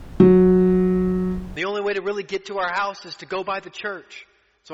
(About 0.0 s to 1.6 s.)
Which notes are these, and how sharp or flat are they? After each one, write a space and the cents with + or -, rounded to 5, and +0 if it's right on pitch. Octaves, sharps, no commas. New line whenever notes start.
F#3 -10